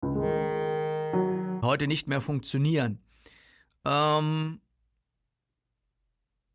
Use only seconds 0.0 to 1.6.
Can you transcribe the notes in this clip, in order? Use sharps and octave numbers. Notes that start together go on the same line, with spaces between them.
C#2
D#3 G#3
F#3